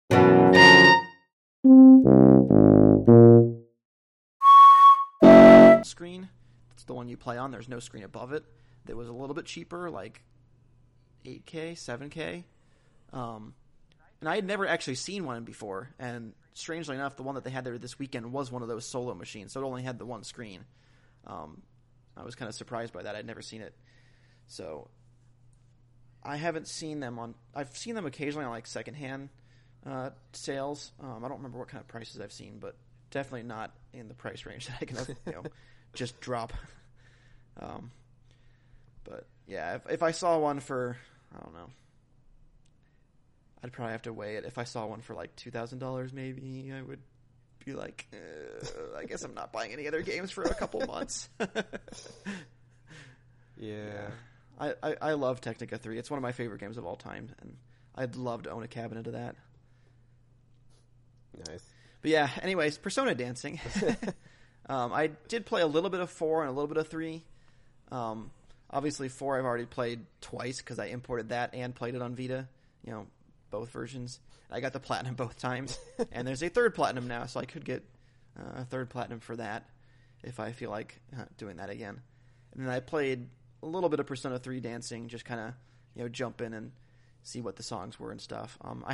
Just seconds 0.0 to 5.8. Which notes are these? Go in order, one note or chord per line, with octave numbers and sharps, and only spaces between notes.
F#2 B2 E3
D3 F3 A#5
C4
C2
G#1
A#2
C#6
F#1 E5